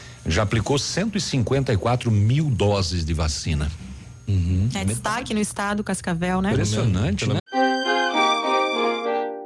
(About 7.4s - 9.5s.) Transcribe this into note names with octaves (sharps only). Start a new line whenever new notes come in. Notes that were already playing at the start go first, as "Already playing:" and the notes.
C4 G4 G6
C4 F4 G#4
A#3 D#4 G4 D6
C4 D#4 G4 D6
A#3 F4 G#4
A#3 D4 G4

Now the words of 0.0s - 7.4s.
Já aplicou 154 mil doses de vacina. Uhum. É destaque no estado Cascavel, né? Impressionante, Pelo né?